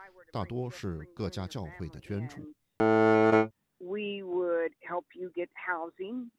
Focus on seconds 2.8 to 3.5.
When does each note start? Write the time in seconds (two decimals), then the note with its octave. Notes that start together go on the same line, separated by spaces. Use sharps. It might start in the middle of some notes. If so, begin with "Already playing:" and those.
Already playing: A2
3.32 A2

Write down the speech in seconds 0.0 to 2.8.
大多是各家教会的捐助。